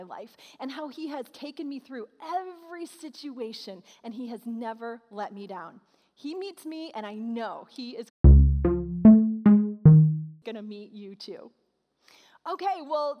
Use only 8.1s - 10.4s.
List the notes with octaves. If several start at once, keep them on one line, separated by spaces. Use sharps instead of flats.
C#2
F3
A3
G#3
D#3